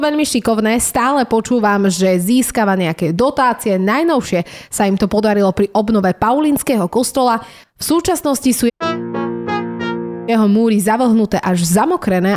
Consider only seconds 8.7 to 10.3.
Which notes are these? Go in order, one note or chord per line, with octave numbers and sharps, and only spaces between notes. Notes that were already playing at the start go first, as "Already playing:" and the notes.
A#2 F3 A#3 E4
A#2 F3 A#3 C#4
A#2 F3 A#3 G#4
A#2 F3 A#3 A#4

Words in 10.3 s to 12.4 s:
jeho múry zavlhnuté až zamokrené